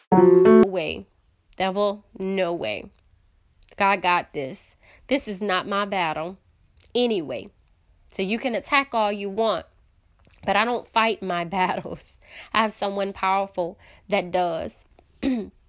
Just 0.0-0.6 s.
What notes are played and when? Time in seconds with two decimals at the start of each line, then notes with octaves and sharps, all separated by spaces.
0.12 F#3 A4
0.17 F3 F#4
0.45 A3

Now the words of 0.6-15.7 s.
way, devil, no way. God got this. This is not my battle anyway. So you can attack all you want, but I don't fight my battles. I have someone powerful that does.